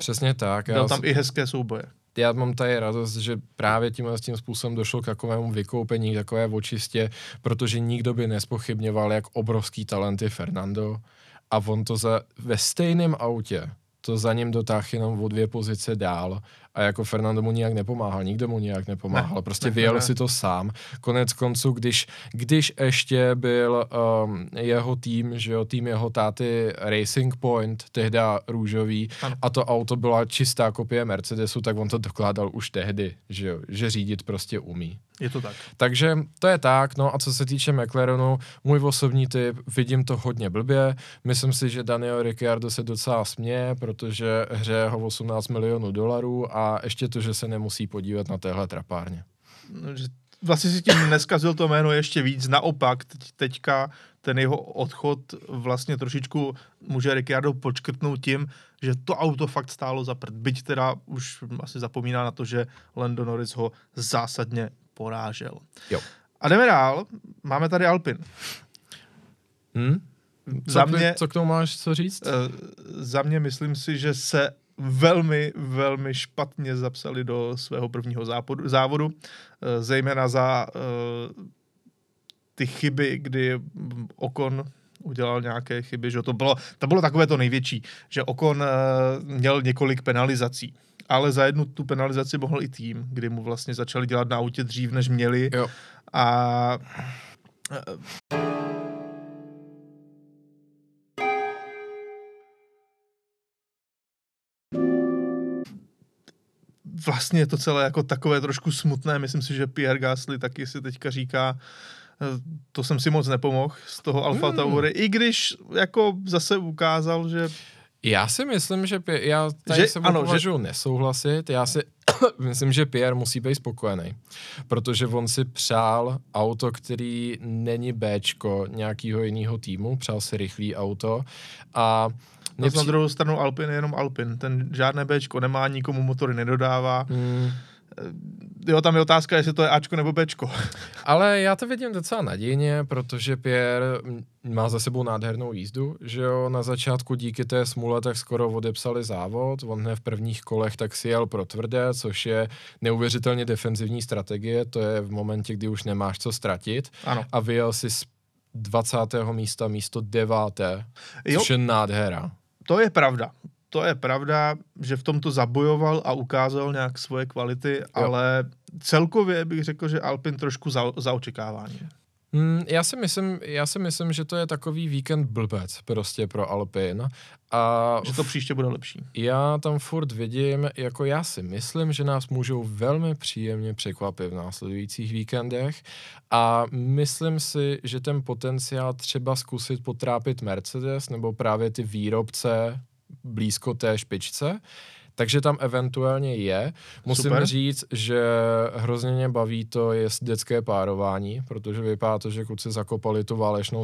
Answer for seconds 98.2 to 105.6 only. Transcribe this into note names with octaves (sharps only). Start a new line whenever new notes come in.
D3 E3 G3 A3 G#4
G#4 G5
E3 A#3 C4 F4 F#4 D5